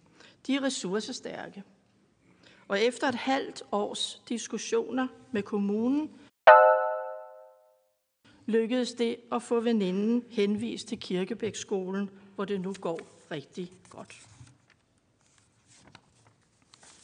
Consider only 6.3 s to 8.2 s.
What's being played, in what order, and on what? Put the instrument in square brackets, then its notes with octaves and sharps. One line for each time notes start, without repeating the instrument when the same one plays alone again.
[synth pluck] C5 D#5 F#5 A5 E6 F#6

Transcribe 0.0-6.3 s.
De er ressourcestærke. Og efter et halvt års diskussioner med kommunen,